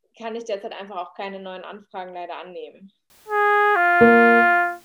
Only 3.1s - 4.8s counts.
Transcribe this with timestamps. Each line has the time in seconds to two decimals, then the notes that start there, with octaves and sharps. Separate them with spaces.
3.28 G#4
3.76 F4
4.01 A#3